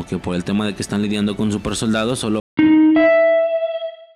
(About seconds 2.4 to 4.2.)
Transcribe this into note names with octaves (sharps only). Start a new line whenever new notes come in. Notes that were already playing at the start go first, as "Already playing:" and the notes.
D#4
E5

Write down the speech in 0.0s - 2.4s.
que por el tema de que están lidiando con super soldados, solo